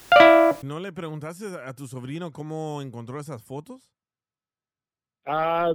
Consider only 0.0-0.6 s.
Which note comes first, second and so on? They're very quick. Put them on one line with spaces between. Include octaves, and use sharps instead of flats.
F5 D5 E4